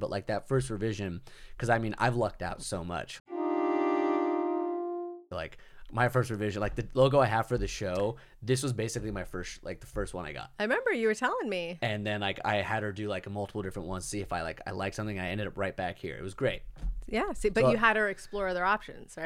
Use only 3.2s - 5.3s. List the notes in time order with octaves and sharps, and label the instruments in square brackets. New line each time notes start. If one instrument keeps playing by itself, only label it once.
[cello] D4 G4 [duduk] D#4 [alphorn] F4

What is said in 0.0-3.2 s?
But like that first revision, because I mean, I've lucked out so much.